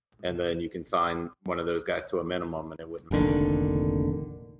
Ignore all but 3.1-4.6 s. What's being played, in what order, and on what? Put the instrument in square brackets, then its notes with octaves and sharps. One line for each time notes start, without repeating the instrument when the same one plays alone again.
[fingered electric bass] F1 A#1 D3 D#3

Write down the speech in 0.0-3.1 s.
and then you can sign one of those guys to a minimum, and it wouldn't